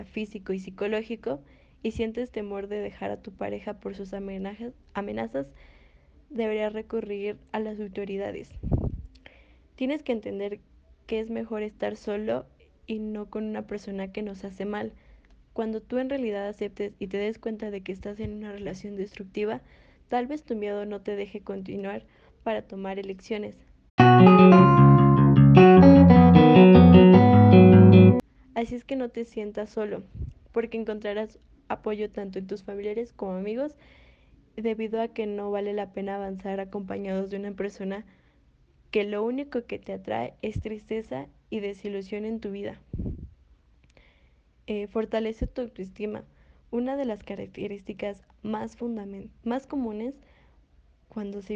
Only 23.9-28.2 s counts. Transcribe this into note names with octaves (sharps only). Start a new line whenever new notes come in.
B2 F#4
F#3
G#4
F#3
F4
C#2
C#2
C#2
C#2
C#2
F#3 F#4
F2
C#4
F2
B3
F2
D#3 B3
F#3
F2 B3
F#3
G#2 B3
G#2
F#3
G#2
F#3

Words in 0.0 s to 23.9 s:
físico y psicológico y sientes temor de dejar a tu pareja por sus amenazas, deberías recurrir a las autoridades. Tienes que entender que es mejor estar solo y no con una persona que nos hace mal. Cuando tú en realidad aceptes y te des cuenta de que estás en una relación destructiva, tal vez tu miedo no te deje continuar para tomar elecciones.